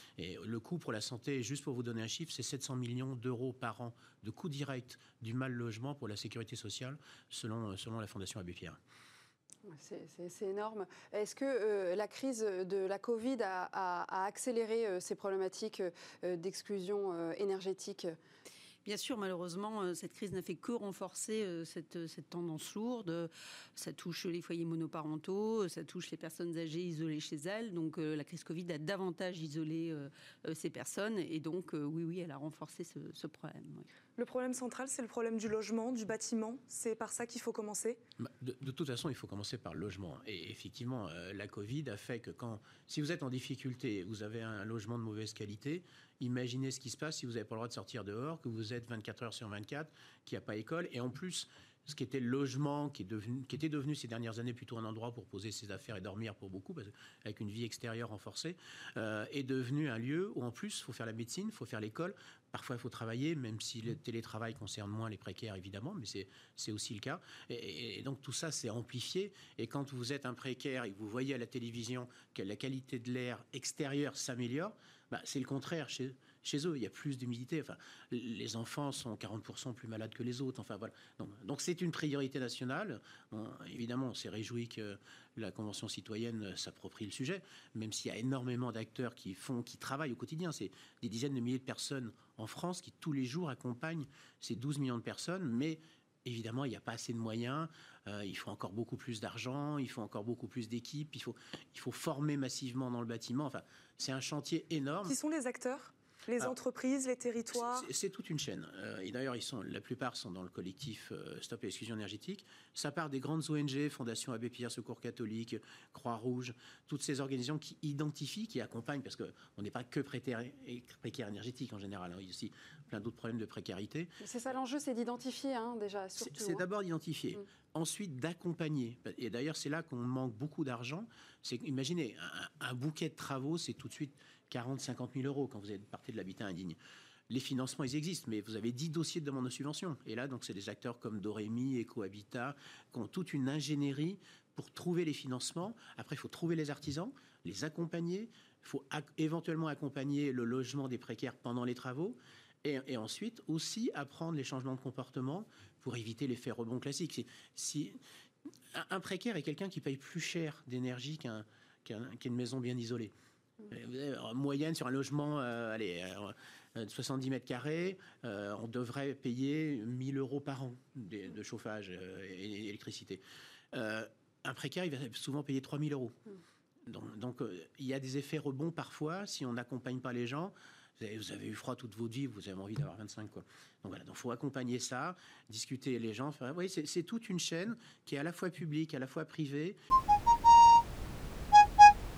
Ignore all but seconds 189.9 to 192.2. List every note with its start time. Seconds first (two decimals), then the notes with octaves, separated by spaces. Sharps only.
189.91 C6
190.08 G#5
190.26 A#5
190.44 A#5
191.53 G#5
191.79 G#5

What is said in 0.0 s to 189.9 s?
Et le coût pour la santé, juste pour vous donner un chiffre, c'est 700 millions d'euros par an de coût direct du mal logement pour la sécurité sociale, selon, selon la Fondation Abbé Pierre. C'est énorme. Est-ce que euh, la crise de la Covid a, accéléré euh, ces problématiques euh, d'exclusion énergétique? Bien sûr, malheureusement, euh, cette crise n'a fait que renforcer euh, cette, cette, tendance lourde. Ça touche les foyers monoparentaux, ça touche les personnes âgées isolées chez elles. Donc euh, la crise Covid a davantage isolé ces personnes. Et donc, oui, oui, elle a renforcé ce, problème. Le problème central, c'est le problème du logement, du bâtiment. C'est par ça qu'il faut commencer? Bah, de, de, toute façon, il faut commencer par le logement. Et effectivement, la Covid a fait que quand, si vous êtes en difficulté, vous avez un logement de mauvaise qualité, Imaginez ce qui se passe si vous n'avez pas le droit de sortir dehors, que vous êtes 24 heures sur 24, qu'il n'y a pas école, et en plus, ce qui était le logement, qui, était devenu ces dernières années plutôt un endroit pour poser ses affaires et dormir pour beaucoup, avec une vie extérieure renforcée, euh, est devenu un lieu où en plus il faut faire la médecine, il faut faire l'école. Parfois il faut travailler, même si le télétravail concerne moins les précaires évidemment, mais c'est aussi le cas. Et, et donc tout ça c'est amplifié. Et quand vous êtes un précaire et que vous voyez à la télévision que la qualité de l'air extérieur s'améliore, bah, c'est le contraire chez, chez eux. Il y a plus d'humidité. Enfin, les enfants sont 40% plus malades que les autres. Enfin, voilà. Donc, c'est une priorité nationale. évidemment, on s'est réjoui que la Convention citoyenne s'approprie le sujet, même s'il y a énormément d'acteurs qui font, qui travaillent au quotidien. C'est des dizaines de milliers de personnes en France qui tous les jours accompagnent ces 12 millions de personnes, mais évidemment, il n'y a pas assez de moyens. Euh, il faut encore beaucoup plus d'argent, il faut encore beaucoup plus d'équipes, il faut, il faut former massivement dans le bâtiment. Enfin, c'est un chantier énorme. Qui sont les acteurs? Les entreprises, les territoires C'est toute une chaîne. Euh, et d'ailleurs, la plupart sont dans le collectif euh, Stop et Exclusion énergétique. Ça part des grandes ONG, Fondation Abbé Pierre, Secours catholique, Croix-Rouge, toutes ces organisations qui identifient, qui accompagnent, parce qu'on n'est pas que précaire, précaire énergétique en général. Hein. Il y a aussi plein d'autres problèmes de précarité. C'est ça l'enjeu, c'est d'identifier hein, déjà. C'est hein. d'abord d'identifier. Mm. Ensuite, d'accompagner. Et d'ailleurs, c'est là qu'on manque beaucoup d'argent. C'est imaginez, un, un, bouquet de travaux, c'est tout de suite 40, 50 000 euros quand vous êtes parti de l'habitat indigne. Les financements, ils existent, mais vous avez 10 dossiers de demande de subvention. Et là, donc, c'est des acteurs comme Dorémy, EcoHabitat, qui ont toute une ingénierie pour trouver les financements. Après, il faut trouver les artisans, les accompagner. Il faut éventuellement accompagner le logement des précaires pendant les travaux. Et, ensuite, aussi apprendre les changements de comportement pour éviter l'effet rebond classique. Si, un précaire est quelqu'un qui paye plus cher d'énergie qu'une maison bien isolée. En moyenne, sur un logement euh, allez, euh, de 70 mètres carrés, euh, on devrait payer 1000 euros par an de, chauffage et d'électricité. un précaire, il va souvent payer 3000 euros. Donc, donc il y a des effets rebonds parfois si on n'accompagne pas les gens vous avez, eu froid toute votre vie, vous avez envie d'avoir 25 quoi. Donc voilà, donc faut accompagner ça, discuter les gens. oui, c'est toute une chaîne qui est à la fois publique, à la fois privée,